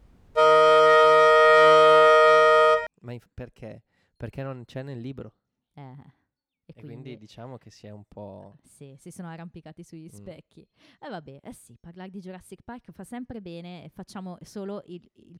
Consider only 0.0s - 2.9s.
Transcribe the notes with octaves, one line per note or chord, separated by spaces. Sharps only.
A#4 D#5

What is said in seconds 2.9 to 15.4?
Ma inf- perché? Perché non c'è nel libro. Eh, e, E quindi, diciamo che si è un po'... Sì, si sono arrampicati sugli Mm. specchi. E vabbè, eh sì, parlare di Jurassic Park fa sempre bene facciamo solo il, il